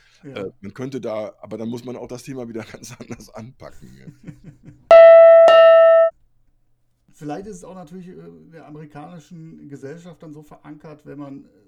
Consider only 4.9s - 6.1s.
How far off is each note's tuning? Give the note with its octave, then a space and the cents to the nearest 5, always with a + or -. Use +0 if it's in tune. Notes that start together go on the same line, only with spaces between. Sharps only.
E5 +10
E5 +0